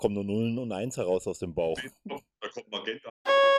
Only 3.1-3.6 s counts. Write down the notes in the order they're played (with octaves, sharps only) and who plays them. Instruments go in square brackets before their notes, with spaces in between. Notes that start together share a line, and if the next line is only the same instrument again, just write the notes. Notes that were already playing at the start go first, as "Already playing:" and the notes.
[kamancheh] C#5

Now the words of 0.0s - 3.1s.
kommen nur Nullen und Eins heraus aus dem Bauch. Da kommt Magenta